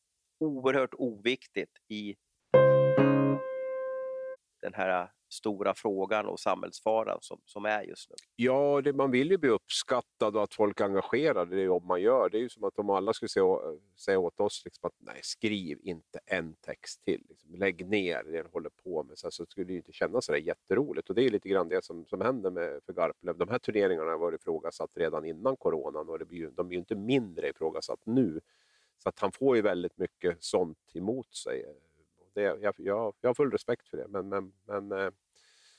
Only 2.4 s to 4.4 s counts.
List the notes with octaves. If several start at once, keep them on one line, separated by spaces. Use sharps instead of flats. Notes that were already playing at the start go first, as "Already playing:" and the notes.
C#2 C5
C#3 G#3 D#4